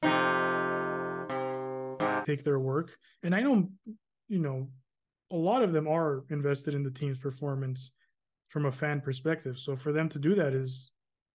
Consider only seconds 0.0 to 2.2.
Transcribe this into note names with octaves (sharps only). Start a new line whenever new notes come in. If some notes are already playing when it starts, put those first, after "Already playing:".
F2 C3 D#4
C3
G#2 C3